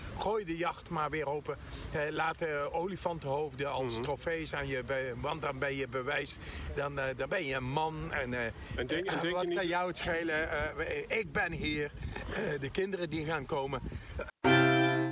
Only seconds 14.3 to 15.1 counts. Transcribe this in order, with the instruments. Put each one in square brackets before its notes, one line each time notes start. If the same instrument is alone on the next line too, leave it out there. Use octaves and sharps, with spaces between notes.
[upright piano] C3 [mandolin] C#4 F5 [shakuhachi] E4 [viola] G5 A5